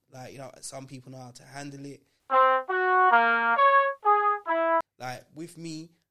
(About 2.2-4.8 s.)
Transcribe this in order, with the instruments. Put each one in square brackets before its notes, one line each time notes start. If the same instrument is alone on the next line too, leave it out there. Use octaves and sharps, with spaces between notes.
[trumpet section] C4
F#4
A#3
C#5
G#4
E4